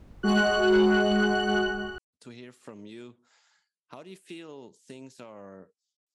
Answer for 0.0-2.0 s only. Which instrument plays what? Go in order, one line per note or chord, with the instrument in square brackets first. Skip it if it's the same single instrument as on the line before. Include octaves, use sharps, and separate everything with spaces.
[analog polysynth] G#3 F#4 F#6